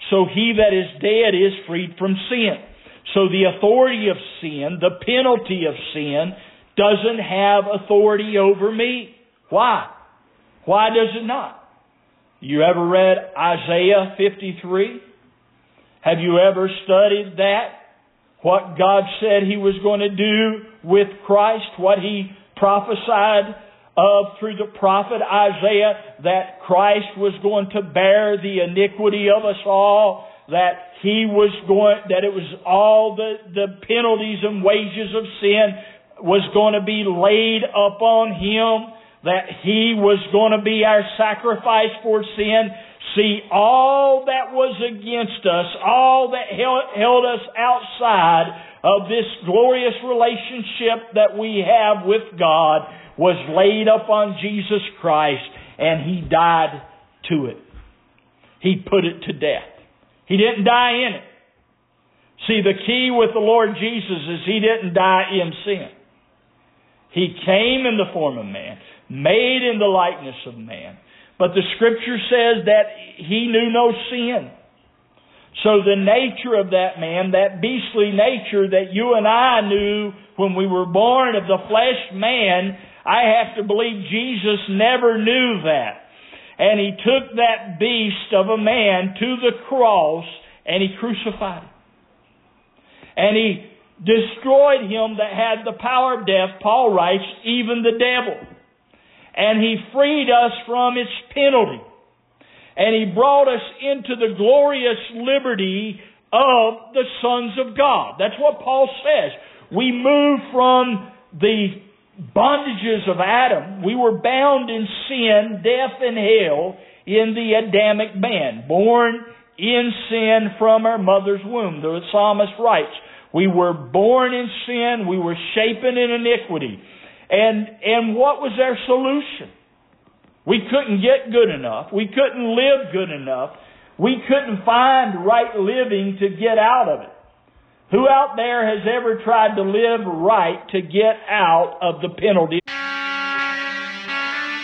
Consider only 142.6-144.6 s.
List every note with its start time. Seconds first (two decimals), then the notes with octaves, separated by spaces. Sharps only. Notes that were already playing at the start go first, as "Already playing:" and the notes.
142.68 G3 C#4
143.39 G3
144.08 A3 C#4
144.21 B3
144.32 A3 D4